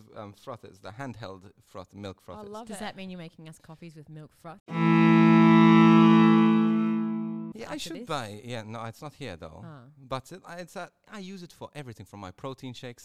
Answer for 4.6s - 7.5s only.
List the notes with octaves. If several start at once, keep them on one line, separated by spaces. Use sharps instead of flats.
E3 A3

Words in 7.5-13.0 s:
yeah, I should this? buy. Yeah, no, it's not here though. Ah. But it, I- it's a, I use it for everything from my protein shakes.